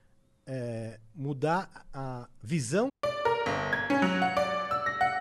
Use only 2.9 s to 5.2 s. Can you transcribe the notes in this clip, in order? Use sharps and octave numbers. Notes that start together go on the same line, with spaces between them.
D5
A#4
G1
G#6
C#4
F#3
F#5
D5
E6
A#6
F#5